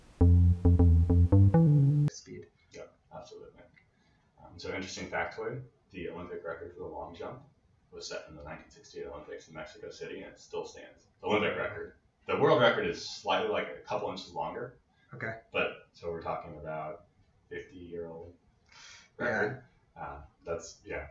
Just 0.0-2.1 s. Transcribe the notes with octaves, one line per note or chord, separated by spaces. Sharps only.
F2
F2
F2
E2
F2
G2
E3
D3
C#3
D3